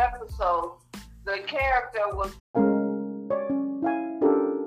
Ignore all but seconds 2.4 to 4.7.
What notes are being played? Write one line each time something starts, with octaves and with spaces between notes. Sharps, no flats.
G#3 A3 C#4 A#4 F5 G#5
C#5 D5
C#4
E4 F5 G#5
C#4 D4 F4 G4 A4 A#4